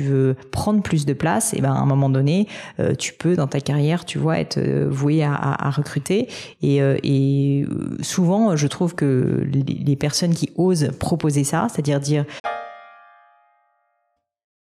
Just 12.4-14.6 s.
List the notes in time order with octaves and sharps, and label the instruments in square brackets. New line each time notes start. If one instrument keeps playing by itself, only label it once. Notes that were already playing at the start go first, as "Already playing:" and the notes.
[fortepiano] D5 D#5 F5 G5 G#5